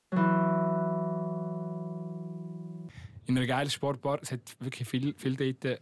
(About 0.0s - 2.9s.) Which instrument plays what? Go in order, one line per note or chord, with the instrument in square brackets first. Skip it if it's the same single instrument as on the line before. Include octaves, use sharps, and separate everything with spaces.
[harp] E3 F#3